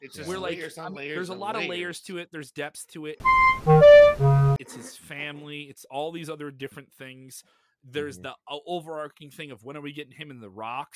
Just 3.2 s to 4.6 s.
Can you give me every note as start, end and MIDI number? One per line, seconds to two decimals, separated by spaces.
3.26 3.52 84
3.67 3.77 51
3.82 4.08 74
4.20 4.53 49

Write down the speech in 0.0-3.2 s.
It's just We're like, layers on layers there's a on lot of layers layers. to it. There's depths to it.